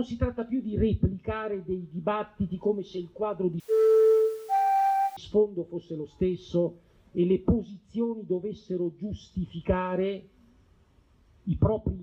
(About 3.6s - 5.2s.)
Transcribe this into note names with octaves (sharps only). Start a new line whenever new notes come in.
A4
G5